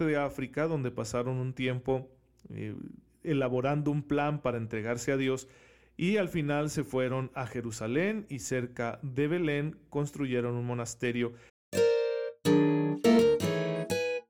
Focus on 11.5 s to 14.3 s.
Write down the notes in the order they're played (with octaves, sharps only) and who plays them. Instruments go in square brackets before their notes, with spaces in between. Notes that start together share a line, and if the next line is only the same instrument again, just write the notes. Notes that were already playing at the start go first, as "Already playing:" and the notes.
[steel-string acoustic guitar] A#4 C5 D5
D#3 F#3 D4 G#4
G#3 A#3 E4 F4 A4 A#4
D2 A#4
D#3 E3 A3 G#4 C#5
B4 G#5